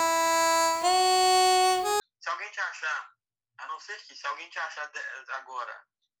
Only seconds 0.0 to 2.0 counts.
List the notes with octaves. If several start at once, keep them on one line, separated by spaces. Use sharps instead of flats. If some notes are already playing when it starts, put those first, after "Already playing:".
Already playing: E4
F#4
G#4